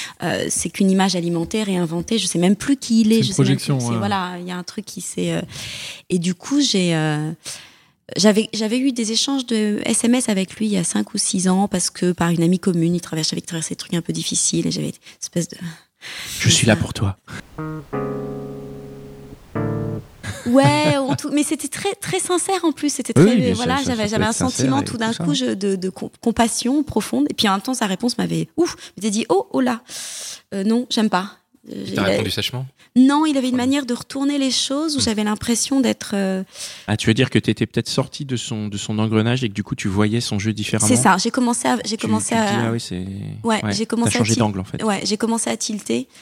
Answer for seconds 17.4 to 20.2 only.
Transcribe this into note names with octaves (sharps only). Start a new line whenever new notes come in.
D#3
C#3 G#3 B3 C4 G4
A1 A2 D3 A#3 D4 E4